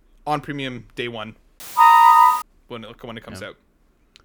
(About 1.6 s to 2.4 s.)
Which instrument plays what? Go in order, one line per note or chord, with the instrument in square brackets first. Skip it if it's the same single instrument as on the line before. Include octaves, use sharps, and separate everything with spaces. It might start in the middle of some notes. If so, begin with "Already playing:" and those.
[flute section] A#5 B5 D#6